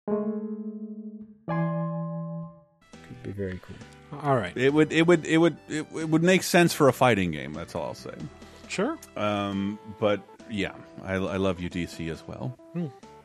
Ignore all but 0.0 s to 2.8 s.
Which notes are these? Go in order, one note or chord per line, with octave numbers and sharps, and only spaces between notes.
G#3 A3
E3 D5 G#5 C6